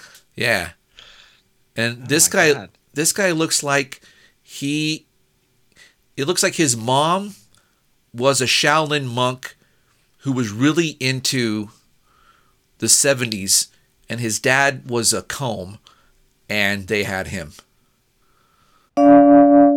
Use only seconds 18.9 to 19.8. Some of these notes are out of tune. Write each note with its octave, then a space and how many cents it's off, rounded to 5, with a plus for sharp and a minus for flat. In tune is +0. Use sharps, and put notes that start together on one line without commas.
D4 -45 D5 -25 F5 +0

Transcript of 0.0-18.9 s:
Yeah. And oh this Oh my guy God. this guy looks like he it looks like his mom was a Shaolin monk who was really into the 70s and his dad was a comb and they had him.